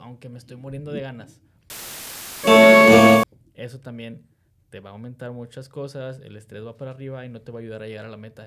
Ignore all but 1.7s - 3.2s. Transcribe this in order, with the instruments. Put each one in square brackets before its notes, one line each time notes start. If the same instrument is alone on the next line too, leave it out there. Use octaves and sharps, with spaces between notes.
[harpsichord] A3 [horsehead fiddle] C#5
[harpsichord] A2 A#3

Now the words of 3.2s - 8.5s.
Eso también te va a aumentar muchas cosas, el estrés va para arriba y no te va a ayudar a llegar a la meta.